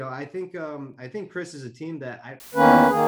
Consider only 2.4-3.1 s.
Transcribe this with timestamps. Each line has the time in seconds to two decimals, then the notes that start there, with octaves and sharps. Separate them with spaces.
2.55 E2 D#3 A#3 C#4 B4
2.89 D#3 A#3 G#4